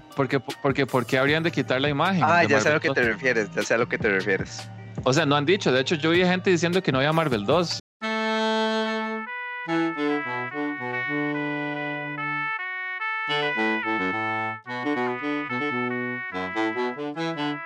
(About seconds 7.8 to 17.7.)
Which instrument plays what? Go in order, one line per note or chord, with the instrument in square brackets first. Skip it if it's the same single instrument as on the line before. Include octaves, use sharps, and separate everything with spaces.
[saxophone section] A3 [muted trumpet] A4
[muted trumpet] A4
B4
[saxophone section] E3 [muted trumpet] A4
[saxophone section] D3
[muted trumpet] E4
[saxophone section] B2
[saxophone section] D3 [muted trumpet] F#4
[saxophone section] B2
[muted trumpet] F#4
[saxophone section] D3
[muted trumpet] B4
B4
A4
F#4
A4
[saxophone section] D3
[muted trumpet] B4
[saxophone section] A2
[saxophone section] A2 [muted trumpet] A4
[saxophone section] F#2
A2
[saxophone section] B2 [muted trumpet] F#4
[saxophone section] D3
B2
[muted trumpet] B3
[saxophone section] D3
[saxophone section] B2 [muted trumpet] A4
[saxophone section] D3
B2
[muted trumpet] F#4
[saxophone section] F#2 [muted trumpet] E4
[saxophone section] A2
B2
D3
[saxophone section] E3 [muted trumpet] E4
[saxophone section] D3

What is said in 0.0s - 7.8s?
porque, porque, ¿por qué habrían de quitar la imagen? Ah, ya sé a lo que 2? te refieres, ya sé a lo que te refieres. O sea, no han dicho. De hecho, yo vi gente diciendo que no había Marvel 2.